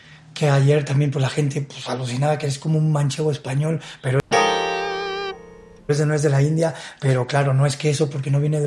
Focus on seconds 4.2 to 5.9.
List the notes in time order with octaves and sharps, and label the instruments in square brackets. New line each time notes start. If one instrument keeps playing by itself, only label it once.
[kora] F3 G#3 D#4 [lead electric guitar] G4 [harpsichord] A4 A#4 C#5